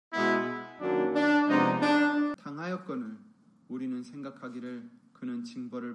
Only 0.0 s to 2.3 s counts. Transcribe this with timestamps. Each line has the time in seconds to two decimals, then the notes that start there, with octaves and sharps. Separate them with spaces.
0.13 B2 G#3 B3 E4
0.80 F#2 D#3 F#3 A#3 D4
1.14 D4
1.48 C3 F3 G#3 B3 D#4
1.82 D4